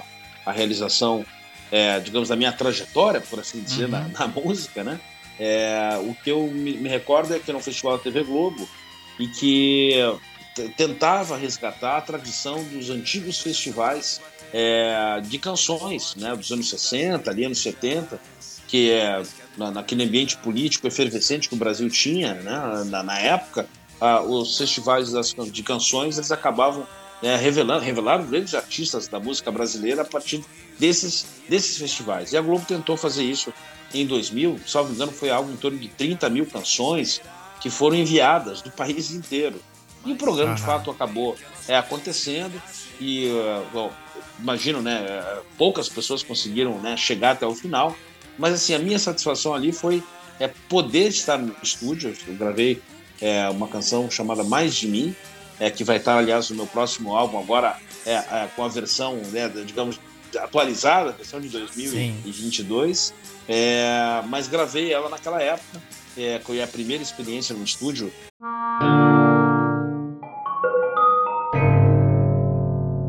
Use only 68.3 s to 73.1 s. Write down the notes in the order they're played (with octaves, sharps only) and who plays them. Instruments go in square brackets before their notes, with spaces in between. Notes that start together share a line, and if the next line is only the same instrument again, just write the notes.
[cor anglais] A#3
[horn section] A#2 [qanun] D3 D4
[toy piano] G#5
C#6
B4
G#5
D#6
A#5
[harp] F#1 G#2 C4 B6 C#7 D#7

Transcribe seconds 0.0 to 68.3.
à realização, é, digamos, da minha trajetória, por assim dizer, uhum. na, na, música, né? É, o que eu me, me, recordo é que era um festival da TV Globo e que tentava resgatar a tradição dos antigos festivais é, de canções, né, dos anos 60, ali anos 70, que é na, naquele ambiente político efervescente que o Brasil tinha, né, na, na época, ah, os festivais das, de canções eles acabavam é, revelando, revelaram grandes artistas da música brasileira a partir desses, desses festivais. E a Globo tentou fazer isso em 2000, salvo engano, foi algo em torno de 30 mil canções que foram enviadas do país inteiro. E o programa, uhum. de fato, acabou é, acontecendo e, uh, bom, imagino, né, poucas pessoas conseguiram né, chegar até o final, mas, assim, a minha satisfação ali foi é, poder estar no estúdio. Eu gravei é, uma canção chamada Mais de Mim, é, que vai estar, aliás, no meu próximo álbum agora, é, é com a versão, né, digamos, atualizada, a versão de 2022. É, mas gravei ela naquela época é, foi a primeira experiência no estúdio